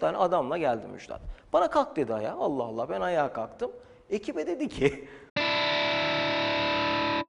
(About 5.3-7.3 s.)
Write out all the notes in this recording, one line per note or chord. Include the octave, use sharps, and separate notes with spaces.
D4 E4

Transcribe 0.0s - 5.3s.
tane adamla geldi Müjdat. Bana kalk dedi ayağa. Allah Allah ben ayağa kalktım. Ekibe dedi ki